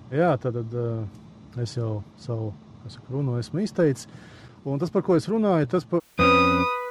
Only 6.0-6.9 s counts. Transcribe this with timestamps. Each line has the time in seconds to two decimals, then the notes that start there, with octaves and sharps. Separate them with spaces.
6.19 F2 C4 C#4 B4 D#6